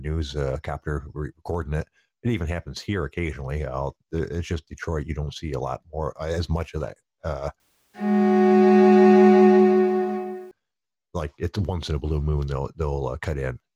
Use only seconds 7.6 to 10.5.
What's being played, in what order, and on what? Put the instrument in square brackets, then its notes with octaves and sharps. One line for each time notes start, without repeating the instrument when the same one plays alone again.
[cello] G#3 F#4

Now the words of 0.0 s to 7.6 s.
news uh, copter recording it. It even happens here occasionally. Uh, it's just Detroit. You don't see a lot more uh, as much of that.